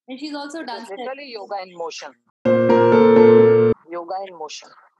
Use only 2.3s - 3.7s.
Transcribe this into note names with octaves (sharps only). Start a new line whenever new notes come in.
A#2 C5
A#2 A#4
A#2 A4
A#2 A4
A#2